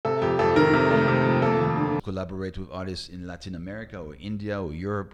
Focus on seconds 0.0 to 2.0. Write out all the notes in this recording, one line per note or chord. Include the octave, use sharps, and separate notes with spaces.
C3 A4
F2 G4
F2 A4
D#3 A#4
C3
A3
C3
F2
A#3 A4
D#2
D3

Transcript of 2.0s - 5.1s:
collaborate with artists in Latin America or India or Europe